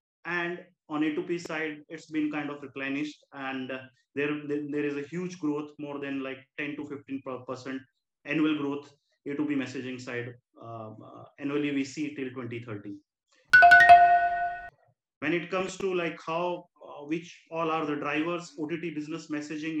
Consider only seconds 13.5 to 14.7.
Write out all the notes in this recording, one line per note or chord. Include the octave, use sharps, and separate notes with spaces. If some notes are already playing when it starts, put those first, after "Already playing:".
F#6
F5
F#6
A#6
F5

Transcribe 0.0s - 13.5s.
and on A2P side, it's been kind of replenished and uh, there, there is a huge growth, more than like 10 to 15% annual growth a2P messaging side, um, uh, annually we see till 2030.